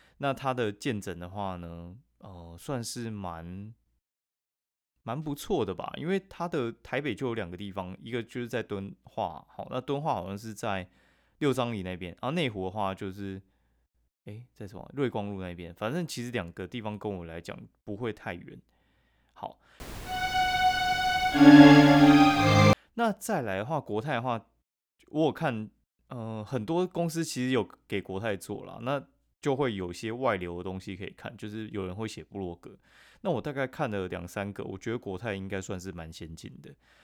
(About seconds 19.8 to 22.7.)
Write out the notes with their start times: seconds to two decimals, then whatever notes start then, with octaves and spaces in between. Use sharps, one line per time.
20.03 F#5
21.28 D3 C#4 D4 F5 G#6
21.92 G5 D#6
22.34 G#2 D#3 C5 D6 C7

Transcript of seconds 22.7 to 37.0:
那再来的话，国泰的话，我有看，呃，很多公司其实有给国泰做了，那就会有些外流的东西可以看，就是有人会写部落格。那我大概看了两三个，我觉得国泰应该算是蛮先进的。